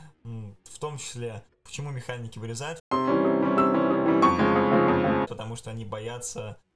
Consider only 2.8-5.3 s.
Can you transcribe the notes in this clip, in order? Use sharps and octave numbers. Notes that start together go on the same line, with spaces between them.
C3 C6
E3 G3 C#4
C3
E3 G3 C#4
C3 E6
E3 G3 C#4
C3
E3 G3 C#4
F2 C#6
C#3 F3 G#3
F2
C#3 F3 G#3
F2
C#3 F3 G#3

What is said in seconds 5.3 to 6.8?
Потому что они боятся